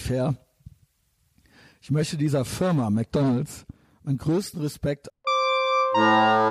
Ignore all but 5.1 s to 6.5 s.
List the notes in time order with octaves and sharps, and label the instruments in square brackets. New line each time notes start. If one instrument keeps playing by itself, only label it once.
[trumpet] C5 [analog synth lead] D6
[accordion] A2 [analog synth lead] A#5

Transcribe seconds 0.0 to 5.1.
fair. Ich möchte dieser Firma McDonald's meinen größten Respekt